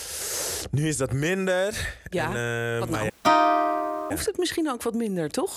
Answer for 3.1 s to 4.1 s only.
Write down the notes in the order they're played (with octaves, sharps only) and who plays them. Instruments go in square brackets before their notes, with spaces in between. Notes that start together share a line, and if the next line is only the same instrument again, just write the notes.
[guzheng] D#4 F4 G4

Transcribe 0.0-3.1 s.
Nu is dat minder. Ja, En, want maar nou ja.